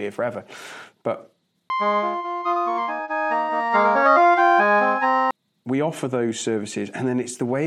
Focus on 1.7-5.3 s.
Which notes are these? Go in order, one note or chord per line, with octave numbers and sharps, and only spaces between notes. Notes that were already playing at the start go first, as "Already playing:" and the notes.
Already playing: C6
G#3
F4
F4
F4 D#6
D#6
A#3 C#6
C6
D#4 G#5
D#4 G#5
A#3 A#5
A#3
G#3 F5
A#4
C#4 C#5
D#5
F4 F5
F4 G5
G#3 G#5
C4
C4 A#5